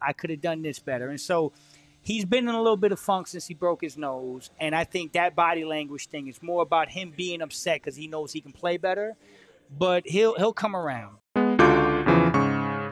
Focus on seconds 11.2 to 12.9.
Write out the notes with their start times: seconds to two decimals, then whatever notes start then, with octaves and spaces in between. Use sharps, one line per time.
11.36 G#3 B3
11.59 C#2 D3 F4 F#4 D6 G6
12.06 E2 C#3 E3 F3
12.34 G#2 C#3 C#6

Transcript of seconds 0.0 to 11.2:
I could have done this better." And so, he's been in a little bit of funk since he broke his nose. And I think that body language thing is more about him being upset because he knows he can play better. But he'll he'll come around.